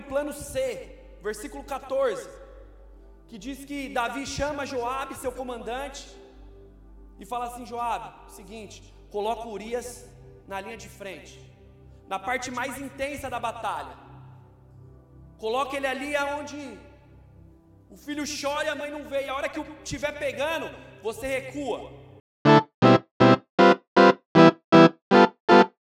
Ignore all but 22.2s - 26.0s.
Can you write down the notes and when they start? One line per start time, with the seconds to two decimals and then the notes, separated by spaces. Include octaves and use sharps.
22.45 D3 A3 E4 A4
22.82 B2 G3 C4 E4
23.20 B2 G3 C4 E4
23.59 G3 C4 F4 B4
23.97 G3 C4 F4 B4
24.35 E3 G3 B3 E4
24.72 E3 G3 B3 E4
25.11 G3 B3 F4 A4
25.49 G3 B3 F4 A4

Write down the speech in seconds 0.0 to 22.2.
o plano C, versículo 14, que diz que Davi chama Joabe, seu comandante, e fala assim: Joabe, seguinte, coloca Urias na linha de frente, na parte mais intensa da batalha. Coloca ele ali aonde o filho chora e a mãe não vê. E a hora que o estiver pegando, você recua.